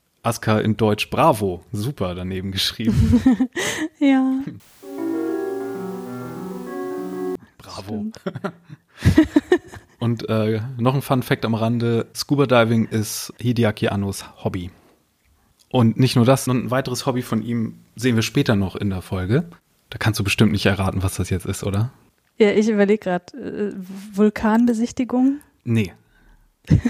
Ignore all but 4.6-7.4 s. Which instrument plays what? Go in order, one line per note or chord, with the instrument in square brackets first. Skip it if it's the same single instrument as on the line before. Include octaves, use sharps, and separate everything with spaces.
[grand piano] C#4 [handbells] G4
[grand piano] A#2 [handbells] E4
[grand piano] A#3 [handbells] F#4 A#4
[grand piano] A#2 [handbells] G4
[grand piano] C#4
A#2
F#3
B3
B2
E2
F#3
B3
[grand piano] C#4 [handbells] F#4
[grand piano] C#3
[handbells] D4
[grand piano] F#3
[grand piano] C#3 [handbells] F#4